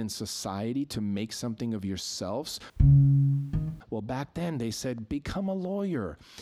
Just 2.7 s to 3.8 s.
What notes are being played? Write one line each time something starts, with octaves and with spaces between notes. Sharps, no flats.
C#3
D#3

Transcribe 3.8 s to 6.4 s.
Well, back then they said, become a lawyer,